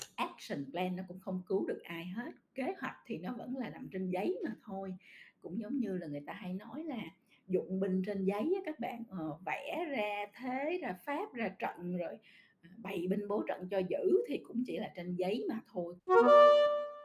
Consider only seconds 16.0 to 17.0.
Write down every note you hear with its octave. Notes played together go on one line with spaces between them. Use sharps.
F#4
A#4
B3
D5